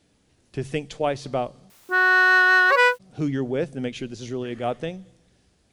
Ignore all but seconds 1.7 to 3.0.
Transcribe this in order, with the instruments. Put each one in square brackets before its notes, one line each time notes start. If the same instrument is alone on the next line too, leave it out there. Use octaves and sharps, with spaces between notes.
[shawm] F#4
C#5
B4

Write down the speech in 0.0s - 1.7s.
to think twice about